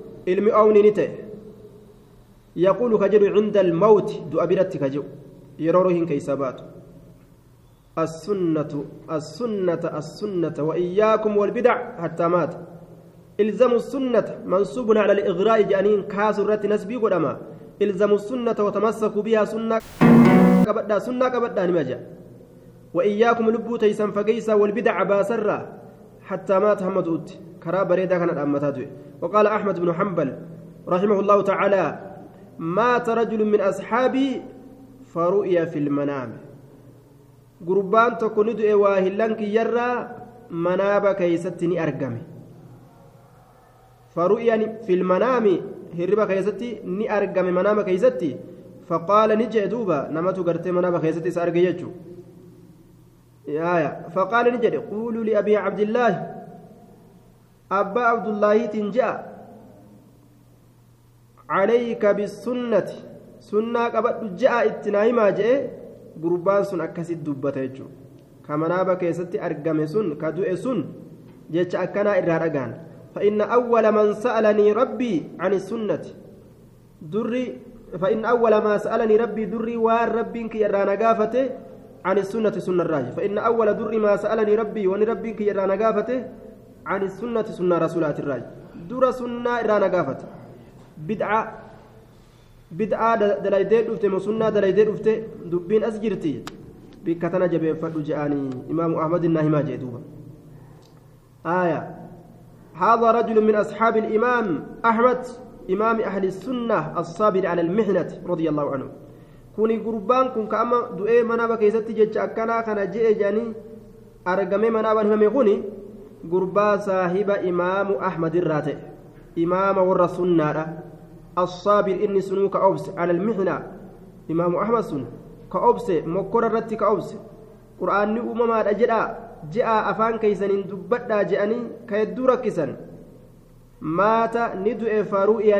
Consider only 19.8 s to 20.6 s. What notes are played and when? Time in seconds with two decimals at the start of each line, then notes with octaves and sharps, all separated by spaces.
20.01 E2 B2 D3 F3 A#3
20.25 F#3 B3